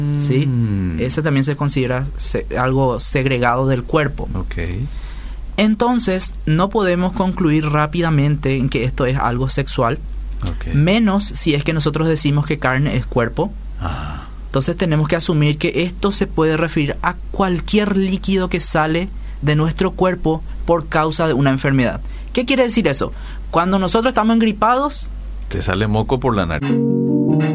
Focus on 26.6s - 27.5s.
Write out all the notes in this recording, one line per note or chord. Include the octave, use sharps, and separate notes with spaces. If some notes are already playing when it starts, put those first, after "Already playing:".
Already playing: C#3
A#3
F#3
D4
D#3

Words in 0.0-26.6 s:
¿sí? Mm. Ese también se considera se- algo segregado del cuerpo. Entonces, no podemos concluir rápidamente en que esto es algo sexual, menos si es que nosotros decimos que carne es cuerpo. Ah. Entonces tenemos que asumir que esto se puede referir a cualquier líquido que sale de nuestro cuerpo por causa de una enfermedad. ¿Qué quiere decir eso? Cuando nosotros estamos engripados, te sale moco por la nariz.